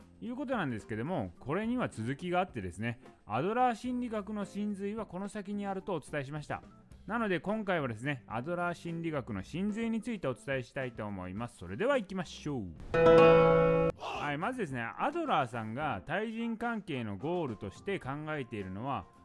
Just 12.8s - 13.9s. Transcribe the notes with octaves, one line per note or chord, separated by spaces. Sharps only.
E3
E4
C#4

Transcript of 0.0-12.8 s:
いうことなんですけどもこれには続きがあってですねアドラー心理学の真髄はこの先にあるとお伝えしました。なので今回はですね、アドラー心理学の真髄についてお伝えしたいと思います。それでは行きましょう。